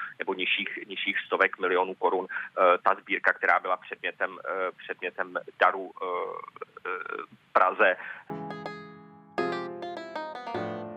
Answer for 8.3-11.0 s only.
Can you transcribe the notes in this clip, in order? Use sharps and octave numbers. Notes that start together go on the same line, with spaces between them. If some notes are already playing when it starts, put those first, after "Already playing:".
Already playing: C#3 E3 G#3
G#4
G#4
C3 F3 G#3 C4 F4 G#4
G4
F4
E4
D#4
B3
A#3
A2 F3 A3 B3 D4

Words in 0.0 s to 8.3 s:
nebo nižších, nižších stovek milionů korun. Eh, ta sbírka, která byla předmětem, eh, předmětem daru eh, Praze,